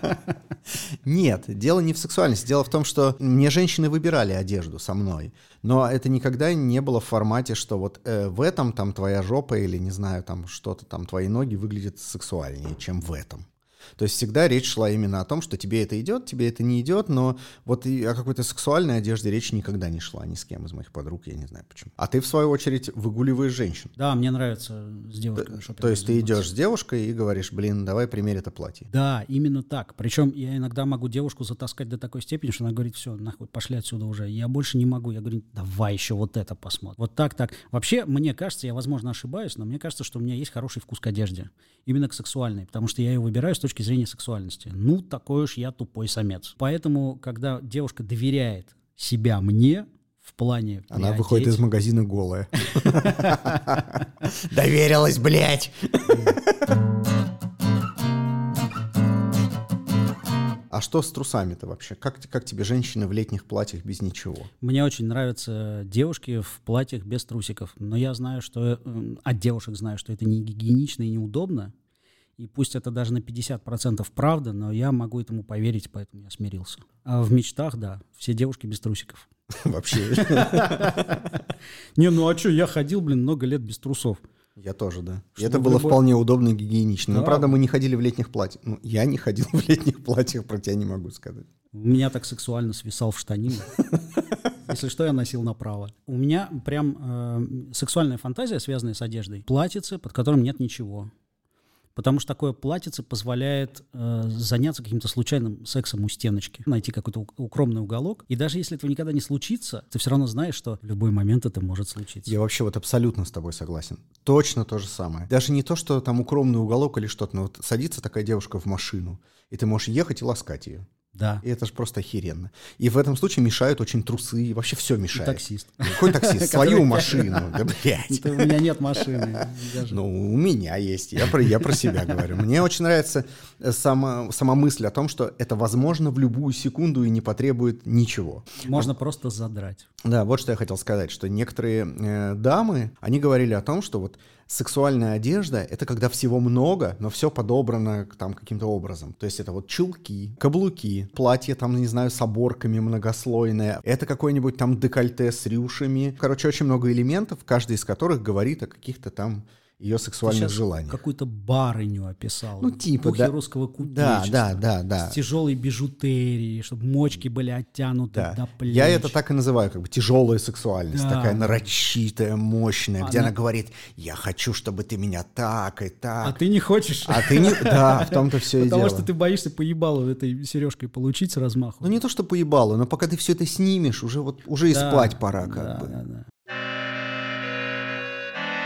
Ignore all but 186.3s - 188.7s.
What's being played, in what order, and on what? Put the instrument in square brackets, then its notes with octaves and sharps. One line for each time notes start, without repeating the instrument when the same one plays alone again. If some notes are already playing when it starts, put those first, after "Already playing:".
[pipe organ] B2 G#3 C4 C5 D5
C5 D5
B4 C#5
B4 C#5
E3 G#3 B3 D4 C5 D5